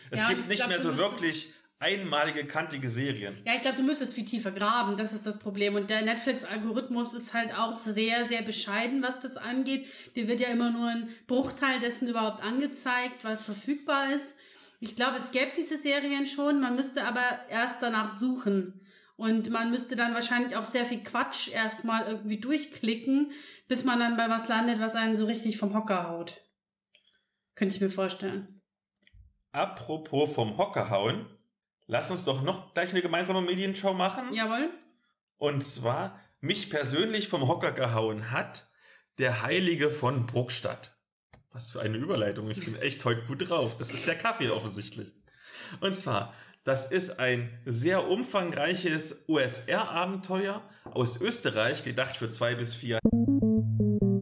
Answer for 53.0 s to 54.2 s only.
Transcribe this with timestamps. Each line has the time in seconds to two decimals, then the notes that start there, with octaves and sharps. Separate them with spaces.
53.05 A3
53.12 A2 A#3
53.28 C#4
53.42 A3
53.57 A2
53.80 G#3
54.02 A#2 G3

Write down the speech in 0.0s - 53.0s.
Es ja, gibt nicht glaub, mehr so wirklich einmalige, kantige Serien. Ja, ich glaube, du müsstest viel tiefer graben, das ist das Problem. Und der Netflix-Algorithmus ist halt auch sehr, sehr bescheiden, was das angeht. Dir wird ja immer nur ein Bruchteil dessen überhaupt angezeigt, was verfügbar ist. Ich glaube, es gäbe diese Serien schon, man müsste aber erst danach suchen. Und man müsste dann wahrscheinlich auch sehr viel Quatsch erstmal irgendwie durchklicken, bis man dann bei was landet, was einen so richtig vom Hocker haut. Könnte ich mir vorstellen. Apropos vom Hocker hauen, lass uns doch noch gleich eine gemeinsame Medienschau machen. Jawohl. Und zwar, mich persönlich vom Hocker gehauen hat der Heilige von Bruckstadt. Was für eine Überleitung. Ich bin echt heute gut drauf. Das ist der Kaffee offensichtlich. Und zwar, das ist ein sehr umfangreiches USR-Abenteuer aus Österreich, gedacht für zwei bis vier